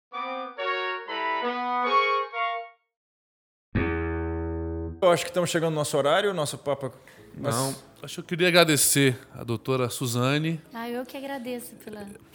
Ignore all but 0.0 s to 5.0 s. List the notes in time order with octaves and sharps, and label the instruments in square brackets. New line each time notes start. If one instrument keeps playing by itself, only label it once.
[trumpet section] B3 C4 D6
F#4 A#4 C#5
G3 E4 A4 B4 A#5 B5
B3
G#4 A#4 C5 C#6
A#4 F5 C#6
[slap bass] E2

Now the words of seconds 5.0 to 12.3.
Eu acho que estamos chegando no nosso horário, nosso papo. Não, acho que eu queria agradecer a doutora Suzane. Ah, eu que agradeço pela.